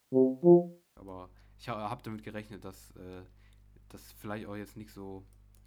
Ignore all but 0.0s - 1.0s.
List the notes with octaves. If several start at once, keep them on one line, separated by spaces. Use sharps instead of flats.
C3
F3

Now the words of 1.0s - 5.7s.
Aber ich habe hab damit gerechnet, dass äh, das vielleicht auch jetzt nicht so